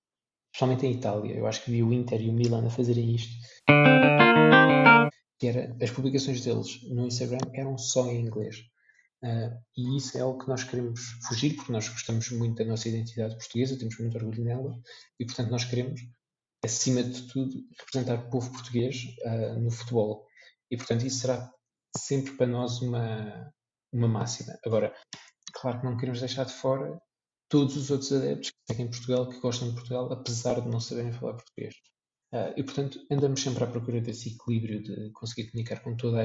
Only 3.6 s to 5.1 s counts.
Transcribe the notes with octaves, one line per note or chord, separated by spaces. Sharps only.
D3
C4
D3
A#3 F4
D#3
C4 G4
D3
A#3 A#4